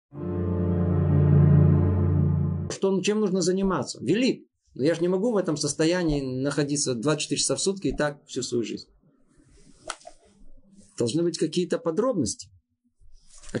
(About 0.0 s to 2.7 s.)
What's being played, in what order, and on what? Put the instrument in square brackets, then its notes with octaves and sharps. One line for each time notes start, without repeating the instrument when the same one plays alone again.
[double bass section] F#2 D3 F3 G#3